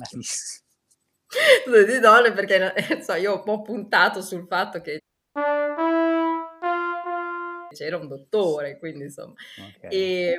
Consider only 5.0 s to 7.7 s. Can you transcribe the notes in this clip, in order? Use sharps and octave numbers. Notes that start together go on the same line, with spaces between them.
D4
E4
F4
F4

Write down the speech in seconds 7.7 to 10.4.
c'era un dottore, quindi insomma. Okay. E,